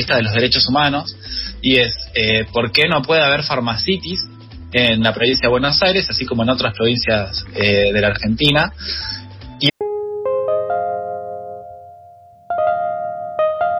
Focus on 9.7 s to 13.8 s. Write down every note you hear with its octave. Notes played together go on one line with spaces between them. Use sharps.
G#4
C5
D#5
F5
F5
D#5
F5
D#5
F5